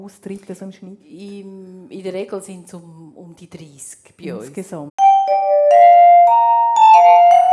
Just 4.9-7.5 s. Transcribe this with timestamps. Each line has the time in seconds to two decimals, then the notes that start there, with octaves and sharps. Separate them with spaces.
4.99 G5
5.28 D5
5.71 F5
6.27 A#5
6.76 A5
6.94 F5
7.31 F#5